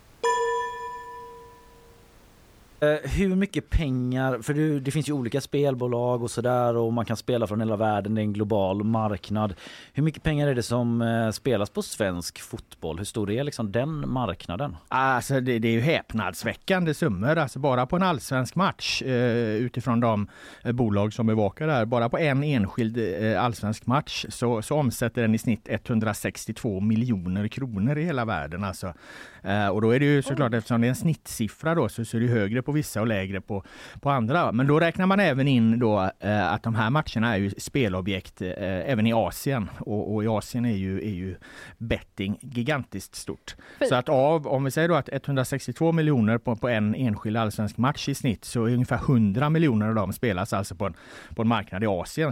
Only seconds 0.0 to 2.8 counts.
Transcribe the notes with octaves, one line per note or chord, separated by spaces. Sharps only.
A#4 B5 A6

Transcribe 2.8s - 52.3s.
hur mycket pengar, för det, det finns ju olika spelbolag och sådär och man kan spela från hela världen, det är en global marknad. Hur mycket pengar är det som eh, spelas på svensk fotboll? Hur stor är liksom den marknaden? Alltså det, det är ju häpnadsväckande summor. Alltså bara på en allsvensk match eh, utifrån de eh, bolag som bevakar det här. Bara på en enskild eh, allsvensk match så, så omsätter den i snitt 162 miljoner kronor i hela världen. Alltså. Eh, och då är det ju såklart eftersom det är en snittsiffra då så, så är det högre på vissa och lägre på, på andra. Men då räknar man även in då eh, att de här matcherna är ju spelobjekt eh, även i Asien och, och i Asien är ju, är ju betting gigantiskt stort. För- Så att av, om vi säger då att 162 miljoner på, på en enskild allsvensk match i snitt så är ungefär 100 miljoner av dem spelas alltså på en, på en marknad i Asien.